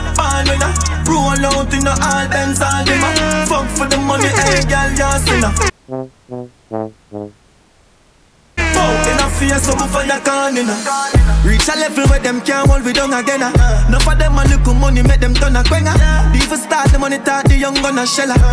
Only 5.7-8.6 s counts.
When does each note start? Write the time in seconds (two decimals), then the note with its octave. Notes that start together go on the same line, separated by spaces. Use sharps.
5.90 C3
6.30 B2
6.71 A2
7.12 G#2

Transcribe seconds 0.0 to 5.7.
born winner. Roll out in the all Benz, all them a Fuck for the money, hey girl, you sinner.